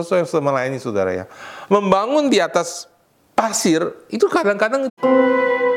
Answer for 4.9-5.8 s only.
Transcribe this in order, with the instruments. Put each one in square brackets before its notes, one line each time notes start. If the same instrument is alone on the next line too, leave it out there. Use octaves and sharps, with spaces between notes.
[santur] C4 [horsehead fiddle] B4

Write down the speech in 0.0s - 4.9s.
yang melayani saudara ya membangun di atas pasir itu kadang-kadang